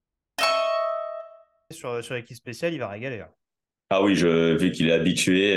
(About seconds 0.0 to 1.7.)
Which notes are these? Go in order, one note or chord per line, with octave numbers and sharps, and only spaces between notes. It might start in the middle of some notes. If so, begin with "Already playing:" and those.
D#5 E5 C#6